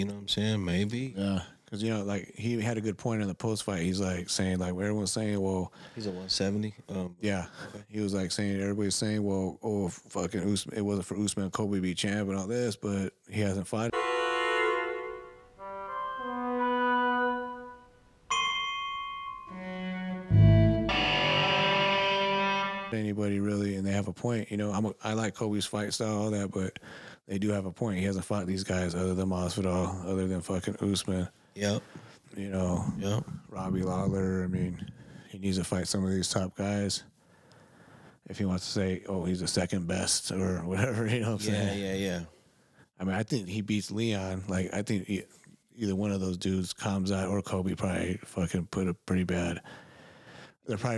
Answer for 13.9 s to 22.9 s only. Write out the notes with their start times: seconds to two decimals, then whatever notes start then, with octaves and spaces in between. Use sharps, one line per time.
13.93 F4 F#4 A4 B4
15.59 G3
15.88 C5
16.20 B3
16.59 B4
18.30 C6 C#6 C7 D#7 G7
19.51 F#3
20.31 G#1 A3 E4
20.89 G3 F#5